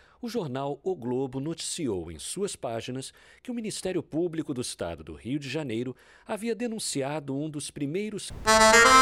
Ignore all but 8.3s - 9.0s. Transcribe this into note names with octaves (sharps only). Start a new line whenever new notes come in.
A3
A3
A#3
C4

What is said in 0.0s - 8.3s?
o jornal O Globo noticiou em suas páginas que o Ministério Público do Estado do Rio de Janeiro havia denunciado um dos primeiros